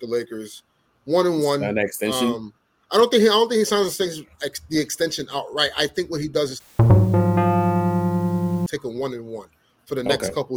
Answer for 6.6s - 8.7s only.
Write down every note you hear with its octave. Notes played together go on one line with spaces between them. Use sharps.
A#2
G#2 F#3
F3
F3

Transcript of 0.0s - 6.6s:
the Lakers, one and one. An extension. Um, I don't think he. I don't think he signs the extension outright. I think what he does is